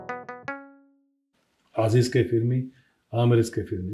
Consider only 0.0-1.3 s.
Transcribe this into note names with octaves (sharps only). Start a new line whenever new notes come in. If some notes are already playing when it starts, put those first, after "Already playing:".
Already playing: E2 B2 F#3
B3
B3
C#4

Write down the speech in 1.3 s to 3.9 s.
azijskej firmy a americkej firmy.